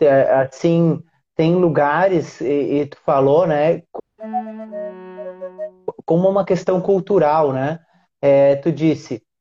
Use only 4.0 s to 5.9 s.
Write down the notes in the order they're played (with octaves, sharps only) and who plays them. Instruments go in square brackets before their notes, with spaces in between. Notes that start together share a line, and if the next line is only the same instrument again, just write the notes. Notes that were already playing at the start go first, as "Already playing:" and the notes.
[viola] A3 [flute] E5
[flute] F#5
E5
E5
[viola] F#3 [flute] D#5
[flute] D#5
C#5
C#5
D#5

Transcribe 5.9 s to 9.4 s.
como uma questão cultural, né? É, tu disse,